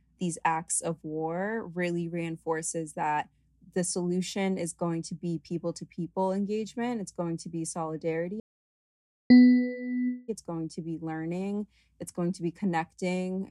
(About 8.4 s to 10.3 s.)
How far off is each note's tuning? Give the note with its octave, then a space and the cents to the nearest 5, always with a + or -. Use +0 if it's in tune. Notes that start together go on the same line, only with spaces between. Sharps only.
B3 +10